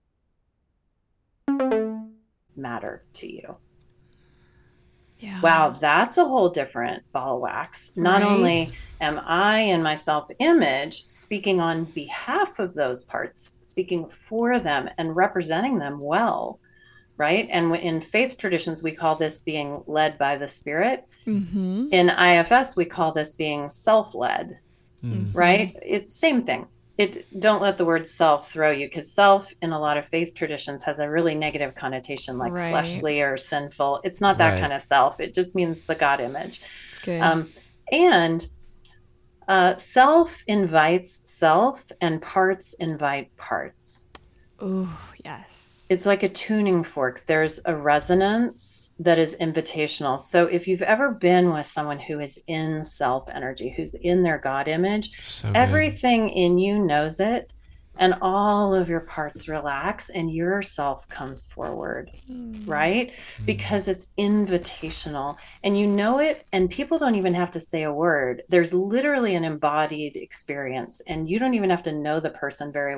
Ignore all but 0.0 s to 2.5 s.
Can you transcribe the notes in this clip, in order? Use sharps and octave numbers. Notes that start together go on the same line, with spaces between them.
C#4
C4
A3